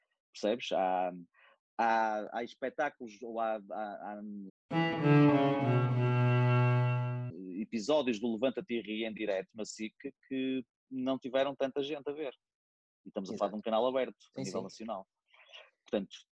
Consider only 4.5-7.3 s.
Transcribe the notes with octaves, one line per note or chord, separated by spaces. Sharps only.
E3
D3
C#3
B2
B2